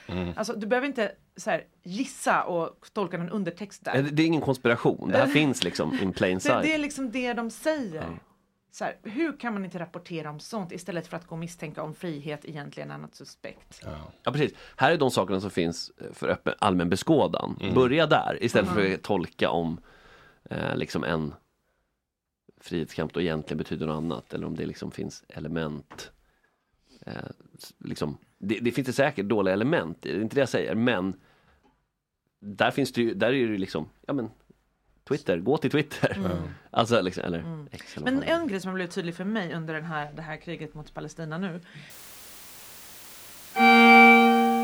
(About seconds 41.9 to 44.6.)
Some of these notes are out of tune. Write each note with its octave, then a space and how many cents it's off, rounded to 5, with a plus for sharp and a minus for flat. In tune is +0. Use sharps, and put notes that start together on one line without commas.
A#3 +0 G5 -25